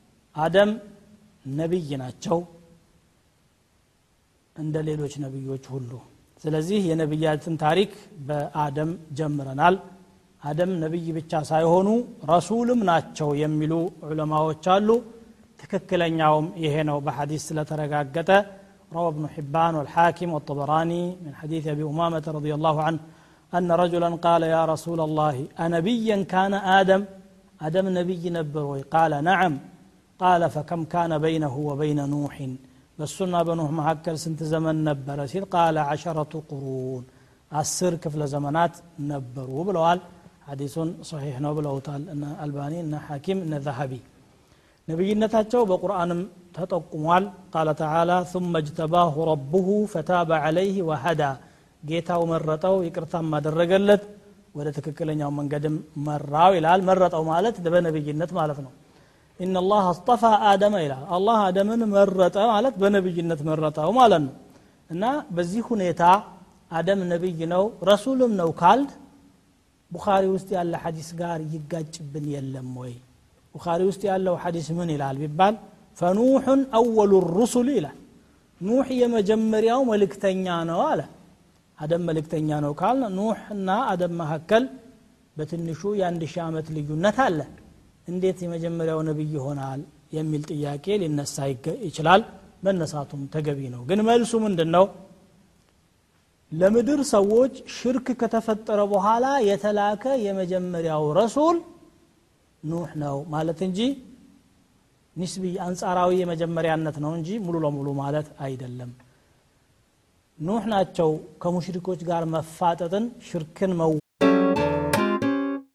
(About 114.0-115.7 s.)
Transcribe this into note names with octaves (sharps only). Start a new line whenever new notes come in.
F#3 G3 C#4 G4 A4 E5
E2 D3 A5
G#3 C4 F4 G4
C#4 G4 C5